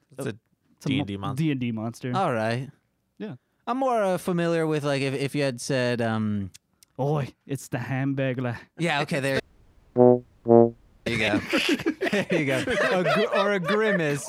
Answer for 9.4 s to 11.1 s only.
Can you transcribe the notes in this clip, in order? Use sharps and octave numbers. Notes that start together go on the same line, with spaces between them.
B2
A#2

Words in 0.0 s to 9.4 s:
It's a D&D monster. D&D monster. All right. yeah. I'm more uh, familiar with like if, if you had said um Oi, it's the hamburglar. yeah okay there